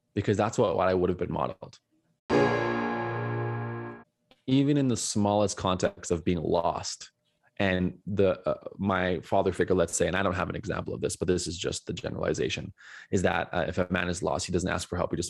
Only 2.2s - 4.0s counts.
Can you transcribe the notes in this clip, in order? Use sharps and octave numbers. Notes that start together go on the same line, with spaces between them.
A#1 A#2 D3 B3 G#4 C#5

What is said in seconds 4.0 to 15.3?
Even in the smallest context of being lost. And the uh, my father figure, let's say, and I don't have an example of this, but this is just the generalization, is that uh, if a man is lost, he doesn't ask for help; he just